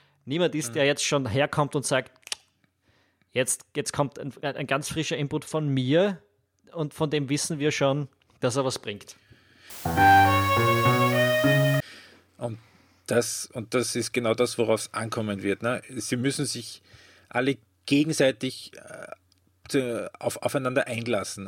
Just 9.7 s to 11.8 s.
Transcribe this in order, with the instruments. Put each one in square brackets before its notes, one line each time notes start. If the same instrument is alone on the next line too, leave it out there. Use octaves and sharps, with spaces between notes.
[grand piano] E2
[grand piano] G2 [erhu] G5
[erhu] C#5
[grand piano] A#2
B2
[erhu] D#5
[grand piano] C#3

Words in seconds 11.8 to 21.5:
Und das, und das ist genau das, worauf es ankommen wird. Ne? Sie müssen sich alle gegenseitig äh, auf, aufeinander einlassen.